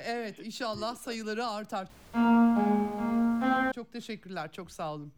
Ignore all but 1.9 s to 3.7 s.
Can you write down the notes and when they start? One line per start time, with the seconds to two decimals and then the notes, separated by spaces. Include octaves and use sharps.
2.14 A#3
2.56 G#3
2.98 A#3
3.42 C4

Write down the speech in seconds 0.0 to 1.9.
Neyse evet inşallah sayıları artar.